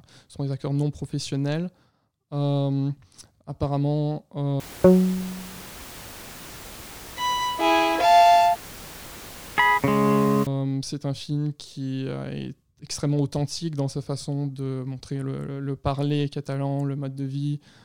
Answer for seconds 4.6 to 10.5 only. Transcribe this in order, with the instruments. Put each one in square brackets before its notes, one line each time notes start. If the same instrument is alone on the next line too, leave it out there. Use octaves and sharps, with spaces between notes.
[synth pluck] F#3
[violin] B5
E4 G#4
F5 A5
[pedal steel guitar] G#4 B5
C#3 G#3